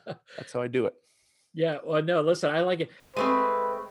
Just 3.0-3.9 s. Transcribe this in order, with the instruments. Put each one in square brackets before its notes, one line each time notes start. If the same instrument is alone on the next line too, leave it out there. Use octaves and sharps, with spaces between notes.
[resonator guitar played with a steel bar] G#3 A3 C4 [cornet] B4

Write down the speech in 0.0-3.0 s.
That's how I do it. Yeah, well, no, listen, I like it.